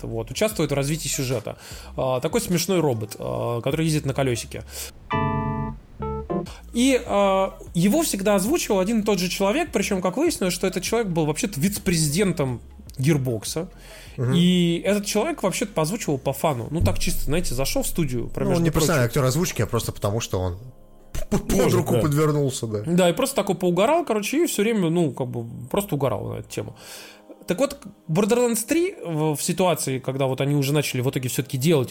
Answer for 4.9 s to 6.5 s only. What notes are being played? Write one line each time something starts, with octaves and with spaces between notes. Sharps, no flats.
G1 C#3 A3 A5 B5 D6
C#2 A4
E3 F#3 G3 F4